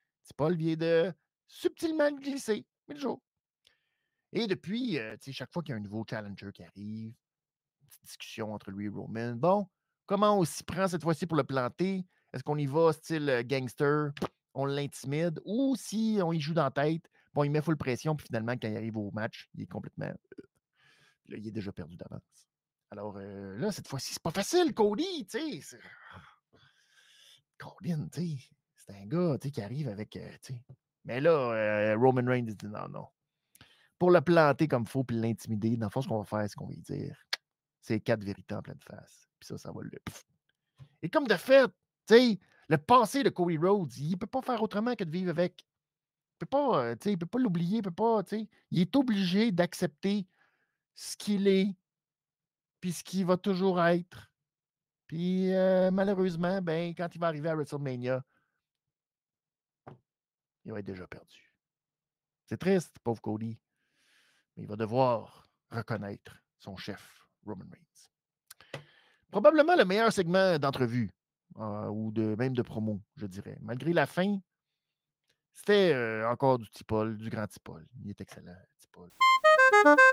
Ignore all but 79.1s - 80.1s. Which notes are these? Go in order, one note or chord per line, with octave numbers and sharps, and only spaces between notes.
C6
D#5
C5
G#4
D4
C5